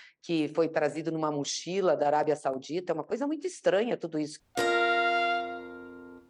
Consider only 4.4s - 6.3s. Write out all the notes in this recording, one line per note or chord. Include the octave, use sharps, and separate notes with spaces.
F2 A#4 F5 A#5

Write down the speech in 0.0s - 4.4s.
que foi trazido numa mochila da Arábia Saudita, é uma coisa muito estranha tudo isso